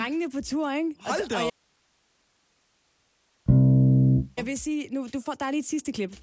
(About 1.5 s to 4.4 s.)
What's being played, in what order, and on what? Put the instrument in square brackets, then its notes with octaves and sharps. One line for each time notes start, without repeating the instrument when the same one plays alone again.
[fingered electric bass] C2